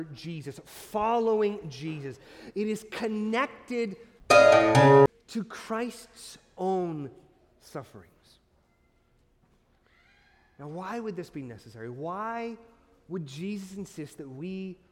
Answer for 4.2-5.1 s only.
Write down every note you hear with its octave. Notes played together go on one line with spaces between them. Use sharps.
A2 D#5 F5
A2
C#3